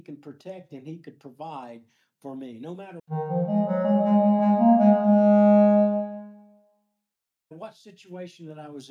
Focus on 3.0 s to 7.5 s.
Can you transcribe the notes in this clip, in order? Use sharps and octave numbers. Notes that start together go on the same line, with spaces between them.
D#3
F3
G#3
F#3
G#3
G#3
G#3
G#3
A#3
G#3
G#3